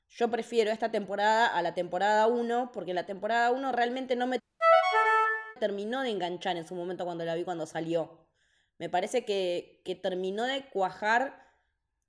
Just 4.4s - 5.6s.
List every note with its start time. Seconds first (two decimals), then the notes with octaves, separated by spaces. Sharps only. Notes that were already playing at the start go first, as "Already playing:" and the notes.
4.62 E5
4.72 F#5
4.83 C#6
4.93 A4
5.04 A4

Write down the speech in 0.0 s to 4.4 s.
yo prefiero esta temporada a la temporada 1, porque la temporada 1 realmente no me